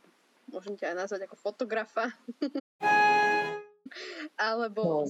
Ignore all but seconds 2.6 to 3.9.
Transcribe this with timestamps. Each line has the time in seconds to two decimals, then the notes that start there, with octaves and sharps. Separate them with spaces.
2.83 G#4 G#5